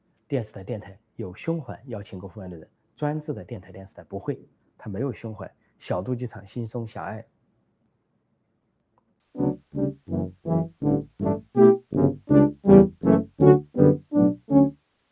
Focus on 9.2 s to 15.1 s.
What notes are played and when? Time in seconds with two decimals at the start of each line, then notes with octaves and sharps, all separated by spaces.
9.36 D2 C#3 F#3 B3 D4
9.73 D2 C#3 G3 D4
10.08 F#1 F#2 E3
10.45 F#1 F#2 C#3 E3
10.82 A1 G2 D3
11.20 A1 G2 D3 A3 D4
11.56 B2 A3 E4 G4
11.92 G1 F#2 C#3
12.30 C#2 C#3 G3 D4
12.66 F#1 E2 C#3 G3
13.02 F#1 F#2 E3 A3
13.40 D2 D3 F#3 C#4 F#4
13.76 F#2 D3 G3 B3
14.13 B1 A2 F#3 B3 D4
14.49 D2 D3 F#3 A3 C#4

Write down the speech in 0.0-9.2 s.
电视台、电台有胸怀邀请各方面的人，专制的电台、电视台不会，他没有胸怀，小肚鸡肠，心胸狭隘。